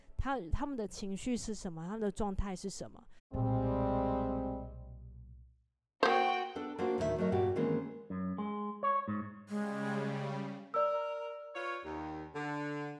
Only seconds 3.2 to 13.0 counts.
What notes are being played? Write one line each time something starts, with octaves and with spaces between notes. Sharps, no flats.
B1 A#2 G3 G#3 C4
A#3 F#4 C5 G5
B3 D4 A4
A#3 D4 F4 F#4 A#4 C5
D2 A2 D#3 A4 E5
F#3 A3 A#4 D#5
G2 A#2 F#4 G4
D#3 E3 G#3 A#3 C4 C#4
F#2
G#3
C#5
G#2
C#3 G3 G#3
A#4 D5 E6
F4 B4 C#5
D#2
D3